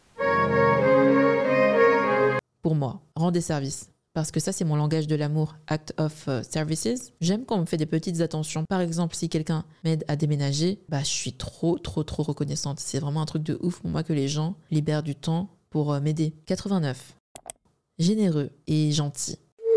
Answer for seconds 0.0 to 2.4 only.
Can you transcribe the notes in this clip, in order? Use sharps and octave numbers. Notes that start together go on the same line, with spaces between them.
F2 C3 D#3 G#3 A#4 C#5
A#4 C#5
C#3 G#3 C#4 G#4 C5
A#4 C#5
C#3 G#3 C4 C5 D#5
A#4 C#5
C3 G#4 C5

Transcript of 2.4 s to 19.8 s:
pour moi. Rendez service parce que ça c'est mon langage de l'amour, act of euh, services. J'aime quand on me fait des petites attentions. Par exemple, si quelqu'un m'aide à déménager, bah je suis trop trop trop reconnaissante. C'est vraiment un truc de ouf pour moi que les gens libèrent du temps pour euh, m'aider. 89. Généreux et gentil.